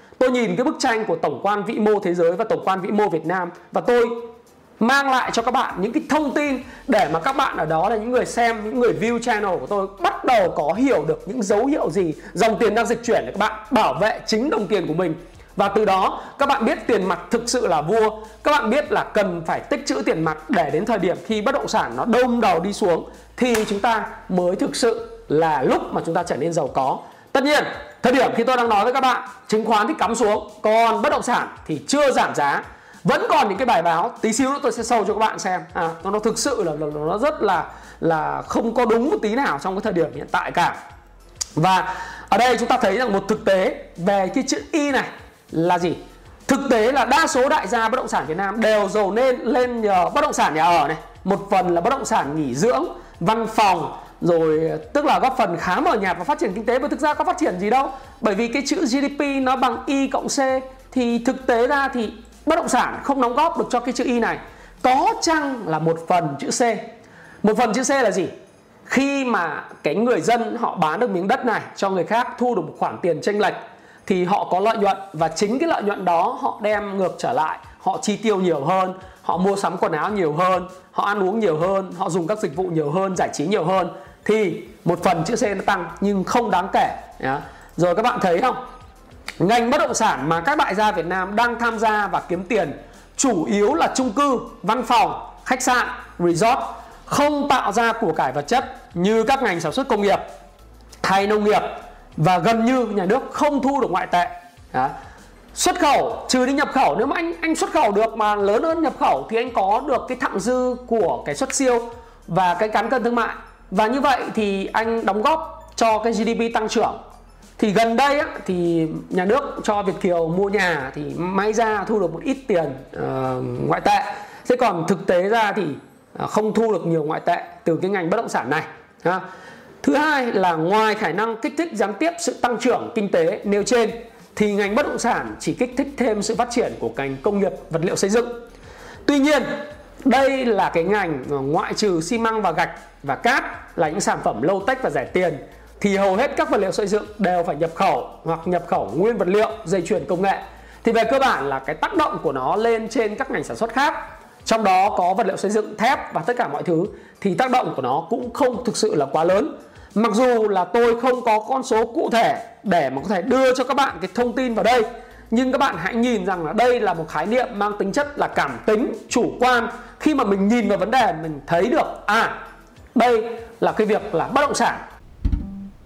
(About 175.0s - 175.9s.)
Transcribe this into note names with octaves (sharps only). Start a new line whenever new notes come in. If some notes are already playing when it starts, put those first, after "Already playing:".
C#4
D4
G3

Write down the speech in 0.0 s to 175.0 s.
tôi nhìn cái bức tranh của tổng quan vĩ mô thế giới và tổng quan vĩ mô Việt Nam và tôi mang lại cho các bạn những cái thông tin để mà các bạn ở đó là những người xem, những người view channel của tôi bắt đầu có hiểu được những dấu hiệu gì, dòng tiền đang dịch chuyển để các bạn bảo vệ chính đồng tiền của mình. Và từ đó, các bạn biết tiền mặt thực sự là vua, các bạn biết là cần phải tích trữ tiền mặt để đến thời điểm khi bất động sản nó đông đầu đi xuống, thì chúng ta mới thực sự là lúc mà chúng ta trở nên giàu có tất nhiên thời điểm khi tôi đang nói với các bạn chứng khoán thì cắm xuống còn bất động sản thì chưa giảm giá. Vẫn còn những cái bài báo tí xíu nữa tôi sẽ sâu cho các bạn xem. À, nó, nó thực sự là, là nó rất là là không có đúng một tí nào trong cái thời điểm hiện tại cả. Và ở đây chúng ta thấy rằng một thực tế về cái chữ y này là gì? Thực tế là đa số đại gia bất động sản Việt Nam đều giàu nên lên nhờ bất động sản nhà ở này. Một phần là bất động sản nghỉ dưỡng văn phòng rồi, tức là góp phần khá mở nhạt vào phát triển kinh tế và thực ra có phát triển gì đâu. Bởi vì cái chữ GDP nó bằng y cộng c, thì thực tế ra thì bất động sản không đóng góp được cho cái chữ y này. Có chăng là một phần chữ c? Một phần chữ c là gì? Khi mà cái người dân họ bán được miếng đất này cho người khác thu được một khoản tiền tranh lệch, thì họ có lợi nhuận. Và chính cái lợi nhuận đó họ đem ngược trở lại. Họ chi tiêu nhiều hơn, họ mua sắm quần áo nhiều hơn, họ ăn uống nhiều hơn, họ dùng các dịch vụ nhiều hơn, giải trí nhiều hơn thì một phần chữ C nó tăng nhưng không đáng kể rồi các bạn thấy không ngành bất động sản mà các đại gia Việt Nam đang tham gia và kiếm tiền chủ yếu là chung cư, văn phòng, khách sạn, resort không tạo ra của cải vật chất như các ngành sản xuất công nghiệp hay nông nghiệp và gần như nhà nước không thu được ngoại tệ. Đó. Xuất khẩu trừ đi nhập khẩu nếu mà anh anh xuất khẩu được mà lớn hơn nhập khẩu thì anh có được cái thặng dư của cái xuất siêu và cái cán cân thương mại và như vậy thì anh đóng góp cho cái GDP tăng trưởng. Thì gần đây á, thì nhà nước cho Việt Kiều mua nhà thì may ra thu được một ít tiền uh, ngoại tệ. Thế còn thực tế ra thì ờ, không thu được nhiều ngoại tệ từ cái ngành bất động sản này ha. thứ hai là ngoài khả năng kích thích gián tiếp sự tăng trưởng kinh tế nêu trên thì ngành bất động sản chỉ kích thích thêm sự phát triển của ngành công nghiệp vật liệu xây dựng. Tuy nhiên đây là cái ngành ờ, ngoại trừ xi măng và gạch và cát là những sản phẩm low tech và rẻ tiền, thì hầu hết các vật liệu xây dựng đều phải nhập khẩu hoặc nhập khẩu nguyên vật liệu, dây chuyền công nghệ. Thì về cơ bản là cái tác động của nó lên trên các ngành sản xuất khác, trong đó có vật liệu xây dựng, thép và tất cả mọi thứ, thì tác động của nó cũng không thực sự là quá lớn. Mặc dù là tôi không có con số cụ thể để mà có thể đưa cho các bạn cái thông tin vào đây nhưng các bạn hãy nhìn rằng là đây là một khái niệm mang tính chất là cảm tính chủ quan. Khi mà mình nhìn vào vấn đề mình thấy được à đây là cái việc là bất động sản.